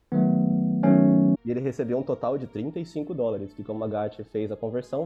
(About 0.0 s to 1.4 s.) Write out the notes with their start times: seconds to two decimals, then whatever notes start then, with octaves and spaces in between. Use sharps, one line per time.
0.12 D#3 F#3 A3 B3
0.83 D#3 F#3 A3 C#4